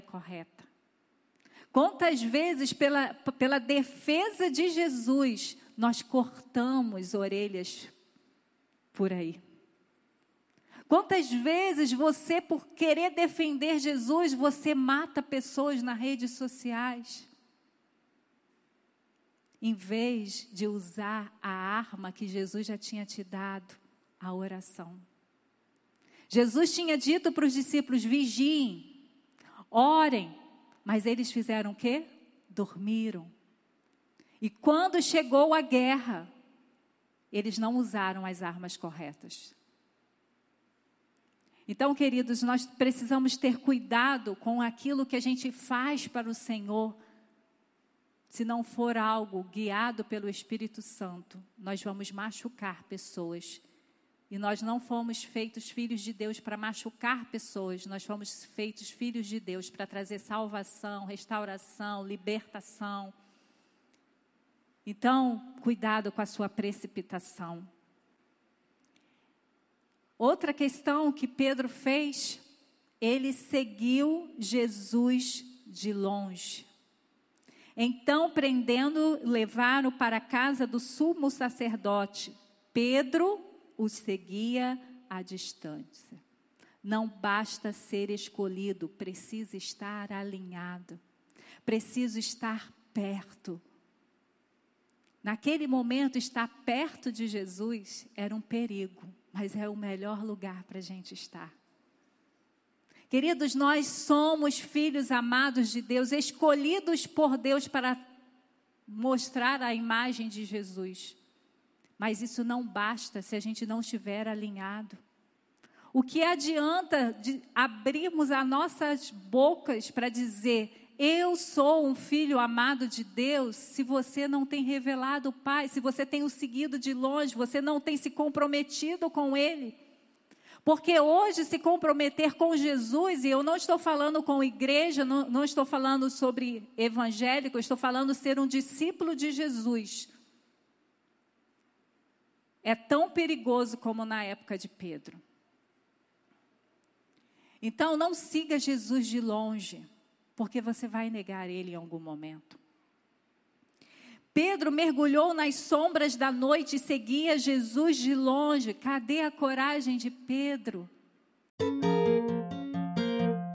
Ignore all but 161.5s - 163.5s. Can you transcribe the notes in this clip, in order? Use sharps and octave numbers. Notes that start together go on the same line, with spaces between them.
C#4 A4 B4
F3 G#4 A#4
A#3
F3
C#4
F3
A#3 A#4 C5
F3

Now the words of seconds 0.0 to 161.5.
correta? Quantas vezes, pela, pela defesa de Jesus, nós cortamos orelhas por aí? Quantas vezes você, por querer defender Jesus, você mata pessoas nas redes sociais? Em vez de usar a arma que Jesus já tinha te dado, a oração. Jesus tinha dito para os discípulos: vigiem, orem, mas eles fizeram o quê? Dormiram. E quando chegou a guerra, eles não usaram as armas corretas. Então, queridos, nós precisamos ter cuidado com aquilo que a gente faz para o Senhor. Se não for algo guiado pelo Espírito Santo, nós vamos machucar pessoas e nós não fomos feitos filhos de Deus para machucar pessoas, nós fomos feitos filhos de Deus para trazer salvação, restauração, libertação. Então, cuidado com a sua precipitação. Outra questão que Pedro fez, ele seguiu Jesus de longe. Então, prendendo, levaram para a casa do sumo sacerdote. Pedro os seguia à distância. Não basta ser escolhido, precisa estar alinhado, preciso estar perto. Naquele momento, estar perto de Jesus era um perigo, mas é o melhor lugar para a gente estar. Queridos, nós somos filhos amados de Deus, escolhidos por Deus para mostrar a imagem de Jesus. Mas isso não basta se a gente não estiver alinhado. O que adianta de abrirmos as nossas bocas para dizer eu sou um filho amado de Deus, se você não tem revelado o Pai, se você tem o seguido de longe, você não tem se comprometido com Ele. Porque hoje se comprometer com Jesus, e eu não estou falando com igreja, não, não estou falando sobre evangélico, estou falando ser um discípulo de Jesus é tão perigoso como na época de Pedro. Então, não siga Jesus de longe, porque você vai negar ele em algum momento. Pedro mergulhou nas sombras da noite e seguia Jesus de longe. Cadê a coragem de Pedro?